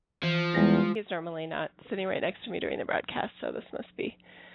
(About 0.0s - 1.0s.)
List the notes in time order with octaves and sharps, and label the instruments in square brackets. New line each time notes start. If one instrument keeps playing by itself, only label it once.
[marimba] E3 [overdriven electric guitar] F3
[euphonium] E2 [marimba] G3 G#3 A#6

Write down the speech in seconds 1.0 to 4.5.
He's normally not sitting right next to me during the broadcast, so this must be